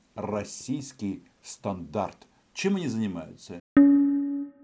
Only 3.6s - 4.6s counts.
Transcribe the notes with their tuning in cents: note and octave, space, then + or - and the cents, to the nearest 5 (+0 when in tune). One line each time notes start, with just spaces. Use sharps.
C#4 +30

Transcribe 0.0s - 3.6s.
российский стандарт– чем они занимаются?